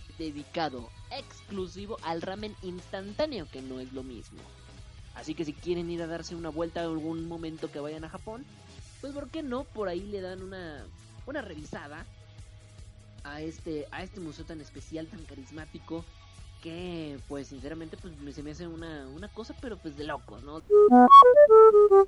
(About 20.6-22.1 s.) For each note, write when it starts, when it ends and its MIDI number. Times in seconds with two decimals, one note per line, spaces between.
20.71 20.87 68
20.90 21.09 59
21.09 21.23 85
21.24 21.35 71
21.35 21.44 74
21.49 21.69 69
21.72 21.86 68
21.90 22.00 67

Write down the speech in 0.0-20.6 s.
dedicado exclusivo al ramen instantáneo, que no es lo mismo. Así que si quieren ir a darse una vuelta en algún momento que vayan a Japón, pues por qué no, por ahí le dan una, revisada este, a este museo tan especial, tan carismático, que pues sinceramente pues se me hace una, una cosa pero pues de locos, ¿no?